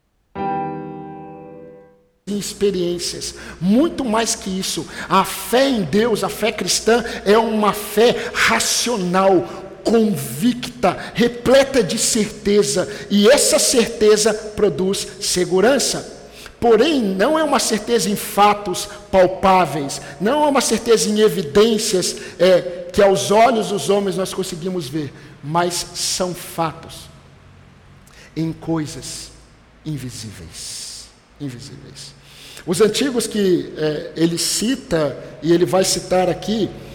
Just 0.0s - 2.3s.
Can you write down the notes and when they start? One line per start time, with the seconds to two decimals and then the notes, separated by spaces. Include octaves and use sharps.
0.35 E2 D#3 G3 G5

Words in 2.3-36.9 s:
e experiências, muito mais que isso. A fé em Deus, a fé cristã, é uma fé racional, convicta, repleta de certeza, e essa certeza produz segurança. Porém, não é uma certeza em fatos palpáveis, não é uma certeza em evidências é, que aos olhos dos homens nós conseguimos ver, mas são fatos em coisas invisíveis. Invisíveis. Os antigos que é, ele cita, e ele vai citar aqui,